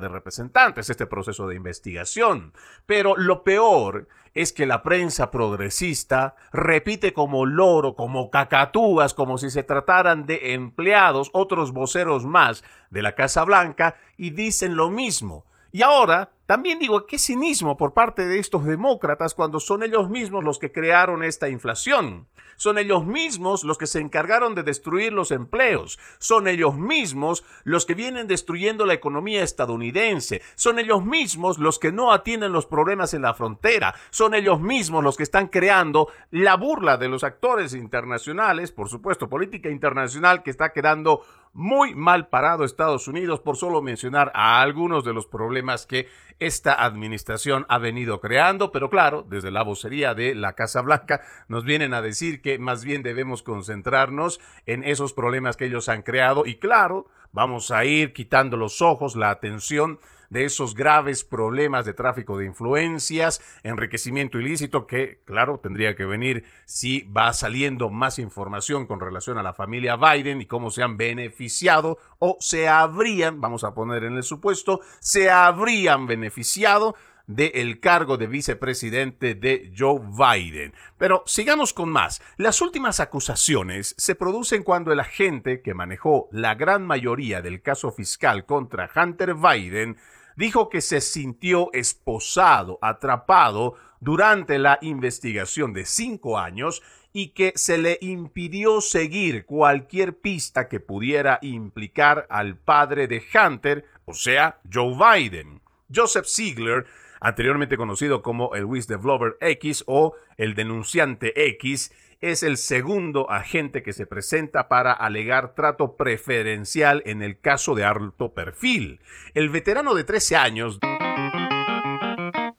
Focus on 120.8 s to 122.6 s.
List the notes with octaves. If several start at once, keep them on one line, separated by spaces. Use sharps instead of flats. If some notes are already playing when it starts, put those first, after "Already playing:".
C#3 D#4
F3 C4 D#4
C#3 G4
F3 C4
C#3 G#4
G3 A#3
C#3
G3 A#3
F3
A#3 D#4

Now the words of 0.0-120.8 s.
de Representantes, este proceso de investigación. Pero lo peor es que la prensa progresista repite como loro, como cacatúas, como si se trataran de empleados, otros voceros más de la Casa Blanca, y dicen lo mismo. Y ahora, también digo, qué cinismo por parte de estos demócratas cuando son ellos mismos los que crearon esta inflación. Son ellos mismos los que se encargaron de destruir los empleos. Son ellos mismos los que vienen destruyendo la economía estadounidense. Son ellos mismos los que no atienden los problemas en la frontera. Son ellos mismos los que están creando la burla de los actores internacionales, por supuesto, política internacional que está quedando muy mal parado Estados Unidos, por solo mencionar a algunos de los problemas que esta administración ha venido creando, pero claro, desde la vocería de la Casa Blanca nos vienen a decir que más bien debemos concentrarnos en esos problemas que ellos han creado y claro, vamos a ir quitando los ojos, la atención de esos graves problemas de tráfico de influencias, enriquecimiento ilícito, que claro, tendría que venir si va saliendo más información con relación a la familia Biden y cómo se han beneficiado o se habrían, vamos a poner en el supuesto, se habrían beneficiado del cargo de vicepresidente de Joe Biden. Pero sigamos con más. Las últimas acusaciones se producen cuando el agente que manejó la gran mayoría del caso fiscal contra Hunter Biden dijo que se sintió esposado, atrapado durante la investigación de cinco años y que se le impidió seguir cualquier pista que pudiera implicar al padre de Hunter, o sea, Joe Biden. Joseph Ziegler, anteriormente conocido como el whistleblower X o el denunciante X, es el segundo agente que se presenta para alegar trato preferencial en el caso de alto perfil. El veterano de 13 años